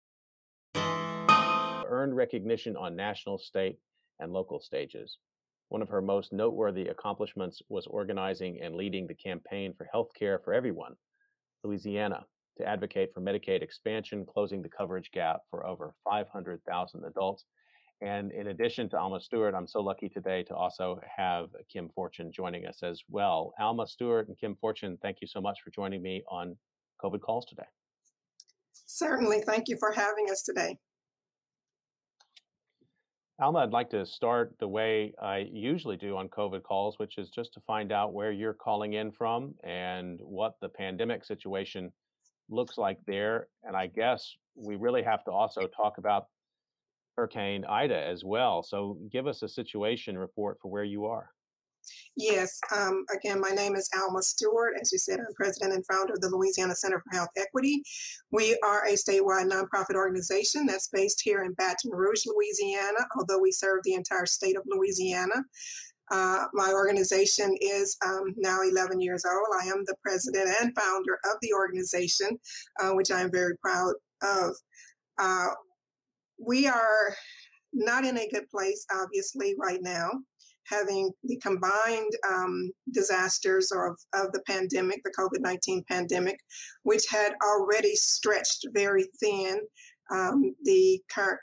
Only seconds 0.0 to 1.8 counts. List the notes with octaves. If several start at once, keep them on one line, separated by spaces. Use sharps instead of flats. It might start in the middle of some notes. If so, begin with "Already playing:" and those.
E3 G#3 A4
A3 C4 D#6